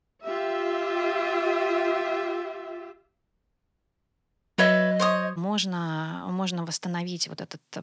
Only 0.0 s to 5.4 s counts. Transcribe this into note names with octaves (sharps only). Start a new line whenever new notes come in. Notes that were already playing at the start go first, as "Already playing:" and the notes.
F4 G4 E5
F#3 B4 C#5 D#5 E5
C5 C#5 D#6